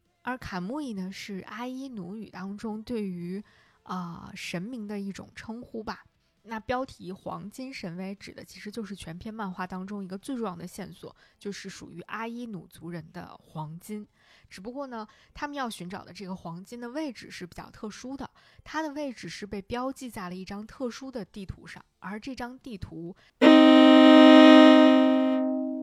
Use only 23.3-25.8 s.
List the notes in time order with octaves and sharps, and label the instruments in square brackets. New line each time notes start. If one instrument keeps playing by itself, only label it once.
[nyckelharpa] C4 D#4